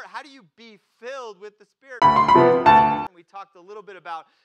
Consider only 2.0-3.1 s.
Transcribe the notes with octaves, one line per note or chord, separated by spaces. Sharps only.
D2 B5
C6
B5
C3 F3 B3
D2 A5